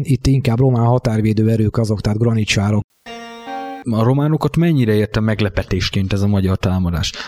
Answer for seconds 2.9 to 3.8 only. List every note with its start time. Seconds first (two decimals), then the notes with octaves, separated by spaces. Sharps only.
3.06 A#3
3.47 C#4 G5